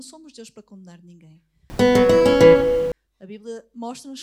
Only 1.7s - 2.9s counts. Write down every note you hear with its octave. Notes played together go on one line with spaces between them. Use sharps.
B3
F#3
E4
C#4
E3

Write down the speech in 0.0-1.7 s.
somos Deus para condenar ninguém.